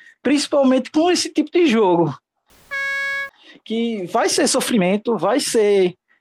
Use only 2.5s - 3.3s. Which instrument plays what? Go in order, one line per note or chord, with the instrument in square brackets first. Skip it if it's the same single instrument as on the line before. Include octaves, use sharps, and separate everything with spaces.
[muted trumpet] C#5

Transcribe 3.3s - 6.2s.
que vai ser sofrimento, vai ser